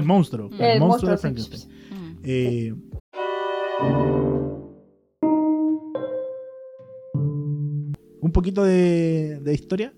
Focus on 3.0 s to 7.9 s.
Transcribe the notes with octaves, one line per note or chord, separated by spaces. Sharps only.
F#4 G4 D5 D#5 B5
G1 D#2 C#3
D#4
C5
D3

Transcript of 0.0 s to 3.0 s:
el monstruo. El, El monstruo, de monstruo, sí. Frankenstein. Mm. Eh,